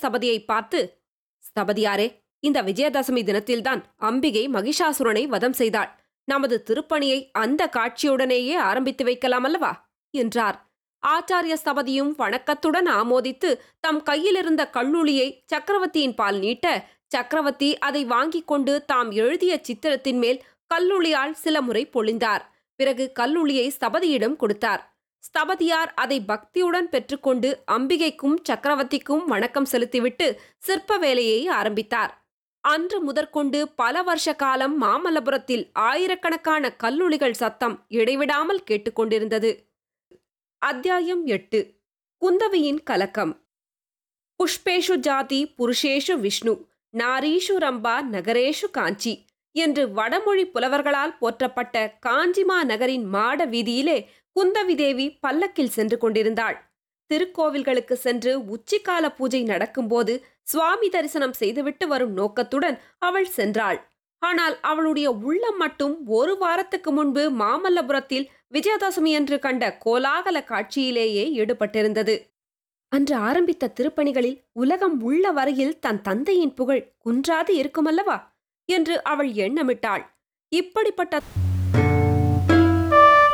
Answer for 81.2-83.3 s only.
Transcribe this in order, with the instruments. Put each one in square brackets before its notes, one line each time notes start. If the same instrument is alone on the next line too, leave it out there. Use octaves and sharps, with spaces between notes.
[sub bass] F#2
[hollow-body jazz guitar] A#2 D3 A4
E4 F5
[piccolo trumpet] D5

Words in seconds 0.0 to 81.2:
ஸ்தபதியை பார்த்து ஸ்தபதியாரே இந்த விஜயதசமி தினத்தில்தான் அம்பிகை மகிஷாசுரனை வதம் செய்தாள். நமது திருப்பணியை அந்த காட்சியுடனேயே ஆரம்பித்து வைக்கலாம் அல்லவா என்றார். ஆச்சாரிய ஸ்தபதியும் வணக்கத்துடன் ஆமோதித்து தம் கையிலிருந்த கல்லுளியை சக்கரவர்த்தியின் பால் நீட்ட சக்கரவர்த்தி அதை வாங்கிக் கொண்டு தாம் எழுதிய சித்திரத்தின் மேல் கல்லுளியால் சில முறை பொழிந்தார். பிறகு கல்லுளியை ஸ்தபதியிடம் கொடுத்தார். ஸ்தபதியார் அதை பக்தியுடன் பெற்றுக்கொண்டு அம்பிகைக்கும் சக்கரவர்த்திக்கும் வணக்கம் செலுத்திவிட்டு சிற்ப வேலையை ஆரம்பித்தார். அன்று முதற்கொண்டு பல வருஷ காலம் மாமல்லபுரத்தில் ஆயிரக்கணக்கான கல்லுளிகள் சத்தம் இடைவிடாமல் கேட்டுக்கொண்டிருந்தது. அத்தியாயம் எட்டு. குந்தவியின் கலக்கம். புஷ்பேஷு ஜாதி புருஷேஷு விஷ்ணு நாரீஷு ரம்பா நகரேஷு காஞ்சி. என்று வடமொழி புலவர்களால் போற்றப்பட்ட காஞ்சிமா நகரின் மாட வீதியிலே குந்தவி தேவி பல்லக்கில் சென்று கொண்டிருந்தாள். திருக்கோவில்களுக்கு சென்று உச்சிக்கால பூஜை நடக்கும்போது சுவாமி தரிசனம் செய்துவிட்டு வரும் நோக்கத்துடன் அவள் சென்றாள். ஆனால் அவளுடைய உள்ளம் மட்டும் ஒரு வாரத்துக்கு முன்பு மாமல்லபுரத்தில் விஜயதசமி என்று கண்ட கோலாகல காட்சியிலேயே ஈடுபட்டிருந்தது. அன்று ஆரம்பித்த திருப்பணிகளில் உலகம் உள்ள வரையில் தன் தந்தையின் புகழ் குன்றாது இருக்குமல்லவா? என்று அவள் எண்ணமிட்டாள். இப்படிப்பட்ட